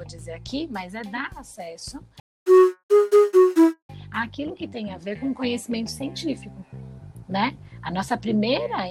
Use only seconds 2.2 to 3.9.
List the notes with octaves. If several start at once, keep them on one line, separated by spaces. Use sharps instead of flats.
F#4
G#4
G#4
F#4
E4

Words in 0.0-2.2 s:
dizer aqui, mas é dar acesso